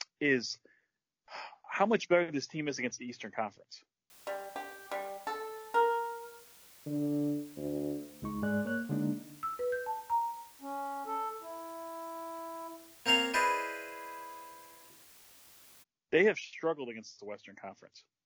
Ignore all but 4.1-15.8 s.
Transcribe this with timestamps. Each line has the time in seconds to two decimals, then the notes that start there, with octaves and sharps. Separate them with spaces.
4.27 G3
4.56 G4
4.91 G3
5.27 A4
5.74 A#4
6.86 D3
7.57 D2
8.22 C#2 G#3 D#4 C#6
8.42 G#2 G#3 D5 F#6
8.65 A#3 C#5 F#6
8.89 D3 G#3 A#3 D4 D#4
9.43 E6
9.59 B4
9.72 G6
9.86 A5
10.10 A#5
10.61 C#4
11.07 A4
11.42 E4
13.06 A#3 C4 A#4 C#5 F5
13.34 E4 G#4 B4 C5 D5 D#5